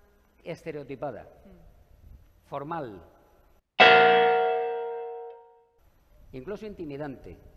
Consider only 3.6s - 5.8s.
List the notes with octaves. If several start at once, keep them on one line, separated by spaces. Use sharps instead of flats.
A#4 C5 E5 F#5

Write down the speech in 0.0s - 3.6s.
estereotipada, formal,